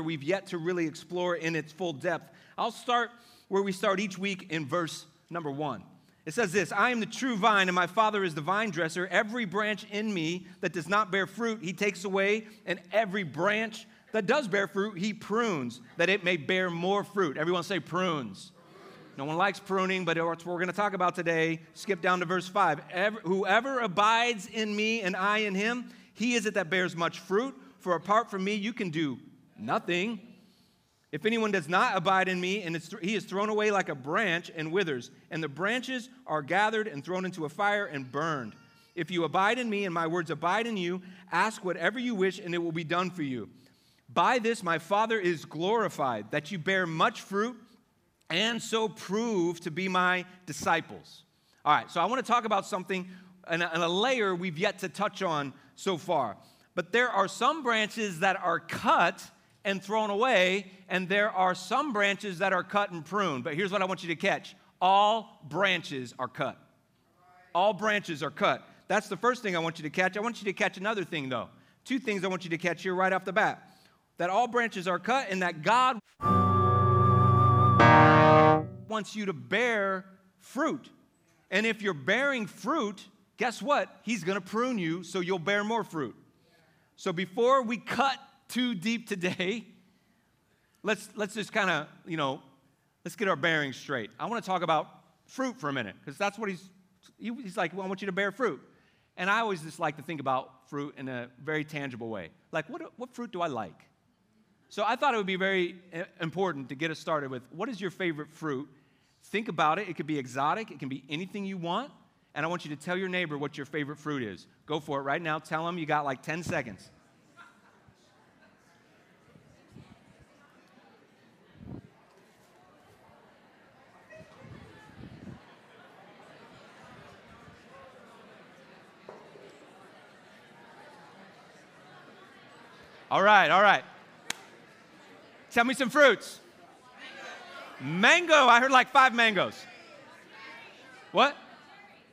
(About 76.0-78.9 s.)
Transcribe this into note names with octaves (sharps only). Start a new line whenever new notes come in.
G2 B2 F#3 D6
A#2 D#3